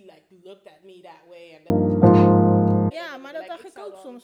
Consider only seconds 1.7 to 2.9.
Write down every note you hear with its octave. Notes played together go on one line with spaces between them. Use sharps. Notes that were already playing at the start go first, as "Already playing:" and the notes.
Already playing: G2 F3 A#3 D#4
G#2 F3 A#3